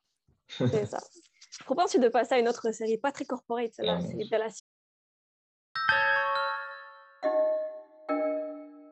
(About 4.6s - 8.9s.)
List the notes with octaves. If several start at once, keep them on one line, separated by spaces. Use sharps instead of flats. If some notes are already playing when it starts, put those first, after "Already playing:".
E6 G6 A#6
C#5 A5 D#6 G6 A6
C#6
F6
D#4 G4 D#5 F#5
D4 A#4 D#5 G5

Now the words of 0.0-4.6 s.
C'est ça. Je propose ensuite de passer à une autre série, pas très corporate, celle-là, c'est Dallas